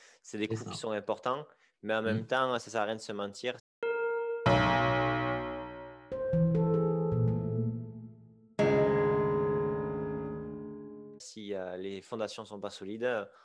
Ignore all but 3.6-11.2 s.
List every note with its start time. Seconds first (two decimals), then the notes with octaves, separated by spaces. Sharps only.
3.83 A#4
4.46 B1
6.12 C5
6.33 E3
6.55 A4
6.74 G#4
7.12 A#2
7.28 A3
8.59 G#1 D2 C#3 G#3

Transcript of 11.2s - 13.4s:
Si euh, les fondations ne sont pas solides,